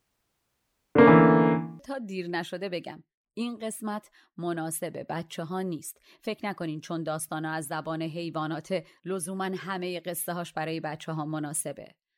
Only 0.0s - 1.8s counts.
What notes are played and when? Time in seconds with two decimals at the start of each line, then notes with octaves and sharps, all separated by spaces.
0.95 D3
0.98 A#3
1.01 C#4
1.04 A3
1.07 E3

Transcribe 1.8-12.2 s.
تا دیر نشده بگم این قسمت مناسب بچه ها نیست. فکر نکنین چون داستان از زبان حیوانات لزوما همه قصه هاش برای بچه ها مناسبه.